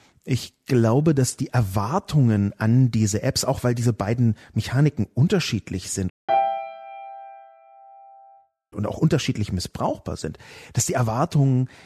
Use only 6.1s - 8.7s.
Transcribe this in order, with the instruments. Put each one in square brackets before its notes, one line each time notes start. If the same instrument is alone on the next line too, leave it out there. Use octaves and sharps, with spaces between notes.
[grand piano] E5 G5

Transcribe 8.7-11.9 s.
und auch unterschiedlich missbrauchbar sind, dass die Erwartungen